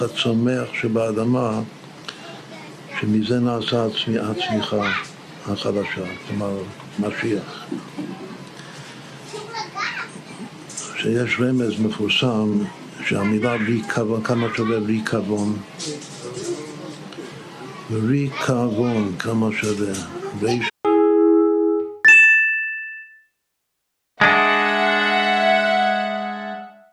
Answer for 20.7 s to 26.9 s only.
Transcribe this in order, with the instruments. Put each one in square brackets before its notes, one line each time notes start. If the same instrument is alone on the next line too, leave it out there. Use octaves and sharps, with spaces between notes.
[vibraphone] E4 E6 [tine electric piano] G#4
[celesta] A6 E7
[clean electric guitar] G#3 D4 [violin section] E5 F#5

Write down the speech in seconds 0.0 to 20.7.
הצומח שבאדמה, שמזה נעשה הצמיחה החדשה, כלומר משיח. שיש רמז מפורסם שהמילה ריקבון, כמה שווה ריקבון? ריקבון, כמה שווה? ריש